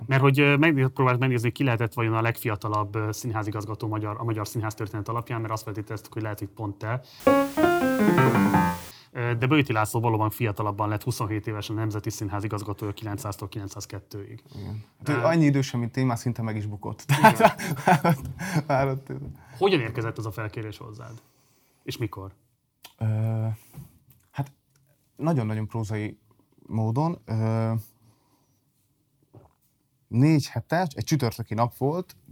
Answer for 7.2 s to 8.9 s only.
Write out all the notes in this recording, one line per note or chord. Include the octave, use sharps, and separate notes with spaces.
C#4
D#4
F4
C4
G#3
F3
C3
A#2
G2
G2
F2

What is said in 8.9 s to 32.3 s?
De Bőti László valóban fiatalabban lett, 27 évesen a Nemzeti Színház igazgatója 900-tól 902-ig. Igen. Hát, uh, annyi idősen, mint én, már szinte meg is bukott. Tehát, már ott, Hogyan érkezett az a felkérés hozzád? És mikor? Uh, hát nagyon-nagyon prózai módon. Uh, négy hetes, egy csütörtöki nap volt,